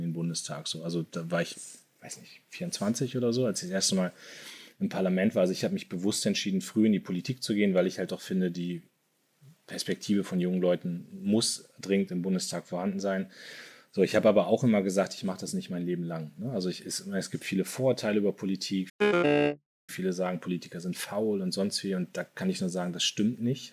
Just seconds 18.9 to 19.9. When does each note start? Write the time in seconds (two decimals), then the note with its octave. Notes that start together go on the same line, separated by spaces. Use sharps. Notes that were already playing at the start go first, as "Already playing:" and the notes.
19.00 G#3
19.12 F3
19.24 D3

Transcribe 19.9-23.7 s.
Viele sagen, Politiker sind faul und sonst wie. Und da kann ich nur sagen, das stimmt nicht.